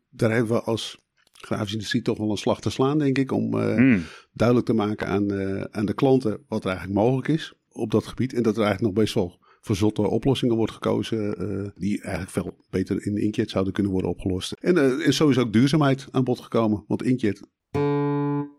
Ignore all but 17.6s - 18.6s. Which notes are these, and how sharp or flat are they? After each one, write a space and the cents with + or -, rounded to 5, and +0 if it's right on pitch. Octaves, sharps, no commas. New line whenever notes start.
D3 -35